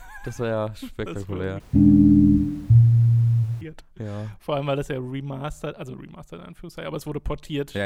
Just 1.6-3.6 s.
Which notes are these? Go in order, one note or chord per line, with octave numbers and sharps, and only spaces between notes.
D#1 G#3 C#4 D4
A#2